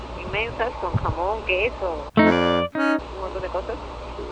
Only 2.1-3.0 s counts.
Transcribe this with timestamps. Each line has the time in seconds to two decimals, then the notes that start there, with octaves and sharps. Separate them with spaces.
2.17 F2 A3 D#4
2.32 D5
2.75 C#4 D#4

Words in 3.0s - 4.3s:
un montón de cosas.